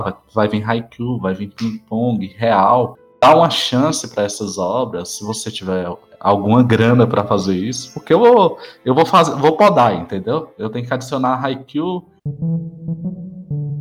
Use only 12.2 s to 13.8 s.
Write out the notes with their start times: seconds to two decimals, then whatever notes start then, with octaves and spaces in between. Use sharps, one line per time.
12.26 D3
12.42 E3
12.88 E3
13.04 F#3
13.50 D3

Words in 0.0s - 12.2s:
Vai, vai vir Haikyuu, vai vir Ping Pong, Real. Dá uma chance para essas obras, se você tiver alguma grana para fazer isso, porque eu vou, eu vou fazer, vou podar, entendeu? Eu tenho que adicionar Haikyuu